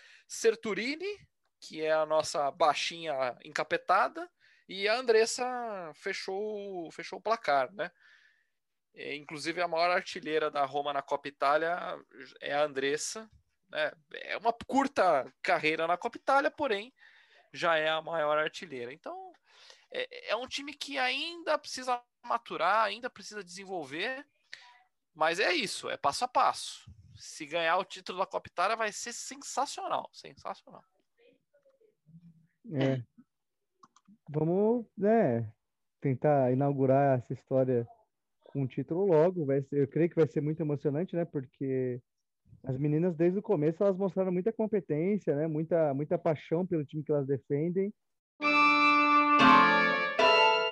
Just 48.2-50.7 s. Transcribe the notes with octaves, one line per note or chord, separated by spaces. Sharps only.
D4 D6 E6
F3 A3 C4 C#5 D5
A4 B4 E5 F6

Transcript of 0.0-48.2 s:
Serturini, que é a nossa baixinha encapetada, e a Andressa fechou, fechou o placar, né? É, inclusive a maior artilheira da Roma na Copa Itália é a Andressa, né? É uma curta carreira na Copa Itália, porém já é a maior artilheira. Então é, é um time que ainda precisa maturar, ainda precisa desenvolver, mas é isso, é passo a passo. Se ganhar o título da Copa Itália vai ser sensacional, sensacional. É. Vamos, né, tentar inaugurar essa história com um título logo. Vai ser, eu creio que vai ser muito emocionante, né? Porque as meninas, desde o começo, elas mostraram muita competência, né? Muita, muita paixão pelo time que elas defendem.